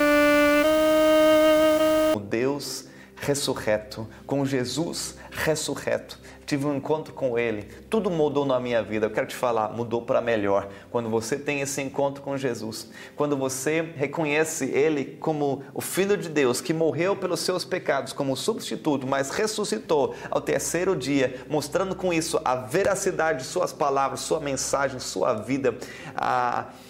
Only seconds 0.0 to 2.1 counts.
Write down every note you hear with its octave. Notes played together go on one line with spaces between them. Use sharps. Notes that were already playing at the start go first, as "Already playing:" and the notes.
Already playing: D4
D#4
D#4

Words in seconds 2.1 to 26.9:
o Deus ressurreto, com Jesus ressurreto tive um encontro com Ele, tudo mudou na minha vida. Eu quero te falar, mudou para melhor. Quando você tem esse encontro com Jesus, quando você reconhece Ele como o Filho de Deus que morreu pelos seus pecados como substituto, mas ressuscitou ao terceiro dia, mostrando com isso a veracidade de Suas palavras, Sua mensagem, Sua vida, a,